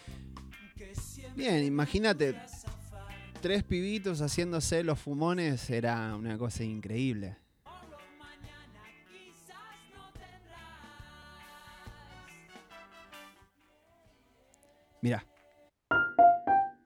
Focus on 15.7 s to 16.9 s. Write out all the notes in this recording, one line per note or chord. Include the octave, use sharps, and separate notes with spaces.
F6
F5
G5